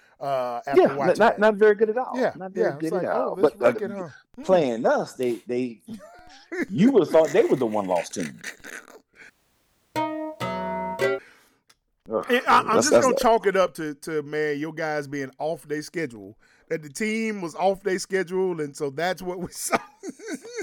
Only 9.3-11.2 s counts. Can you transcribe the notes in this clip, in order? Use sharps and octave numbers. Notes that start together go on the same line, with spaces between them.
D#4
E2 F#3
C#4 G4 C#5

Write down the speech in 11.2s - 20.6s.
Ugh, I, I'm just gonna chalk it up to to man, your guys being off their schedule. That the team was off their schedule, and so that's what we saw.